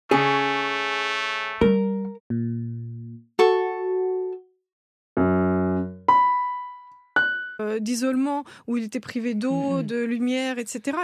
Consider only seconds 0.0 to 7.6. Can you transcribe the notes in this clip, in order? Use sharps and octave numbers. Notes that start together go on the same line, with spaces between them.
C#3 A3 C#4 G#4
G3 A#4
A#2
F#4 A4 C#6
F#2
B5
F#6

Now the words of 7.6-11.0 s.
d'isolement où il était privé d'eau, mm-hmm. de lumière etc.